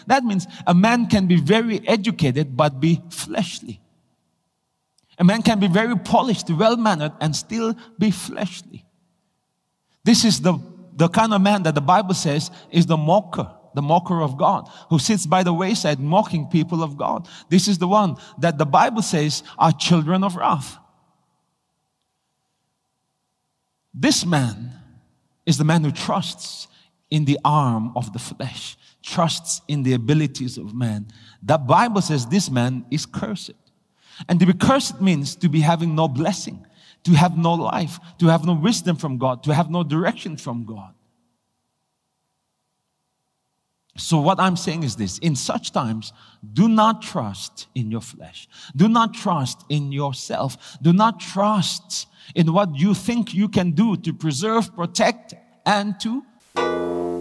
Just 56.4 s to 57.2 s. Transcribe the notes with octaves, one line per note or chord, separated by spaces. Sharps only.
F2 G#3 A#3 B4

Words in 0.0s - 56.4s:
That means a man can be very educated but be fleshly. A man can be very polished, well mannered, and still be fleshly. This is the, the kind of man that the Bible says is the mocker, the mocker of God, who sits by the wayside mocking people of God. This is the one that the Bible says are children of wrath. This man is the man who trusts in the arm of the flesh, trusts in the abilities of man. The Bible says this man is cursed. And to be cursed means to be having no blessing, to have no life, to have no wisdom from God, to have no direction from God. So, what I'm saying is this in such times, do not trust in your flesh. Do not trust in yourself. Do not trust in what you think you can do to preserve, protect, and to